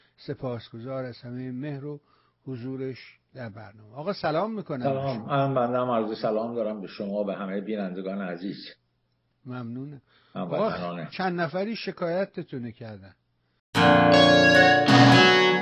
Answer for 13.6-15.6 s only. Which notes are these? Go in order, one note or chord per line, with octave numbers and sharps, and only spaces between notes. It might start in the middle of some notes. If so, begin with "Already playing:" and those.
F2 A#2 D3
C#5
F#4 F#5
B2 G#3 B3 C#4 F#4
F#3 G#5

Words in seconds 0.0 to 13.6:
سپاسگزار از همه مهر و حضورش در برنامه. آقا سلام می‌کنم. سلام. من بندم عرض سلام دارم به شما و به همه بینندگان عزیز. ممنونم چند نفری شکایتتونه کردن؟